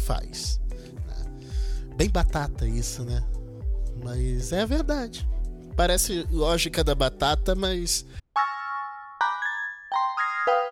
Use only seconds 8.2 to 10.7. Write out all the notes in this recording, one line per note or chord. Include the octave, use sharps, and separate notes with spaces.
G#5 C#6 E6 F6 A6 A#6
G#5 A#5 B5 D6 F#6 G6
G#6 A6
G5 A#5 C6
D#6 F6 G#6 A#6 C7
B4 F5 G5 D#6 F6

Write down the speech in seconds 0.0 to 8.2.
faz. Né? Bem batata isso, né? Mas é a verdade. Parece lógica da batata, mas